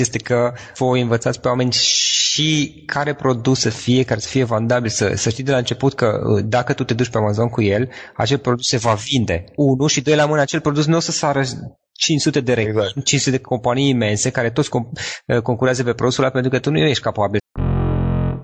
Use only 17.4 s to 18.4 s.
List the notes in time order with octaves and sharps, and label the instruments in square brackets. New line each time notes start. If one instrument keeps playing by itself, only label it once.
[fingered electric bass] F1